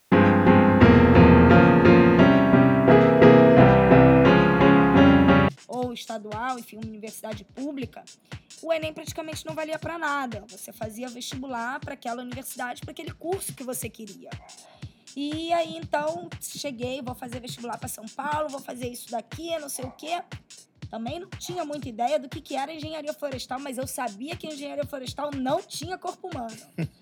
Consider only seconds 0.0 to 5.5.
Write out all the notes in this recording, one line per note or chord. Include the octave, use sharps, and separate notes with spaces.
G2 F3 G#3 C4
G2 F3 G#3 C4
E1 E2 C3 F3 A#3
E1 E2 C3 F3 A#3
E2 C#3 F3 A#3 F4
E2 C#3 F3 A#3 F4
C3 G3 C#4 E4
C3 G3 C#4 E4
C3 E3 A#3 E4 G#4
C3 E3 A#3 E4 G#4
C2 C3 E3 G3
C2 C3 E3 G3
C#3 F3 G#3 C#4
C#3 F3 G#3 C#4
F2 C#3 G3 C#4
C#3 G3 C#4